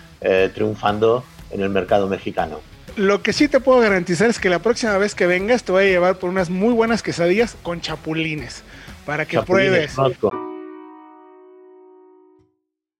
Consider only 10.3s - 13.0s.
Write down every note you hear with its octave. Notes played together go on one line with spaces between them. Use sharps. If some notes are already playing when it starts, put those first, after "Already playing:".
D#4 F#4 B5 D6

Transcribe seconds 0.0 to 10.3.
eh, triunfando en el mercado mexicano. Lo que sí te puedo garantizar es que la próxima vez que vengas te voy a llevar por unas muy buenas quesadillas con chapulines para que pruebes.